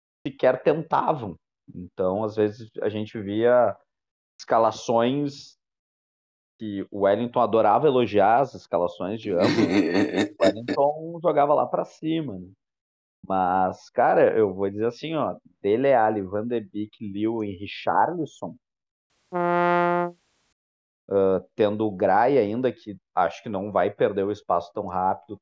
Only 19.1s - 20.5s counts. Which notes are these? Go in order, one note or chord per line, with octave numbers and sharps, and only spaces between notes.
F3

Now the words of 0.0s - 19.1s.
sequer tentavam. Então, às vezes a gente via escalações que o Wellington adorava elogiar as escalações de ambos. o Wellington jogava lá para cima. Né? Mas, cara, eu vou dizer assim, ó, Dele Alli, Van de Beek, Liu e Richarlison,